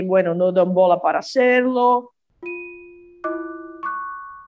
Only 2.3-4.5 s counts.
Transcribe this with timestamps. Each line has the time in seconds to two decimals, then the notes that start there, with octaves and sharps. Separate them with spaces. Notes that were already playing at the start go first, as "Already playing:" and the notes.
2.43 F4 D#7
3.24 E4 F4 D#5 D6 F#6
3.83 C#6 D6 F#6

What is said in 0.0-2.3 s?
bueno, no dan bola para hacerlo,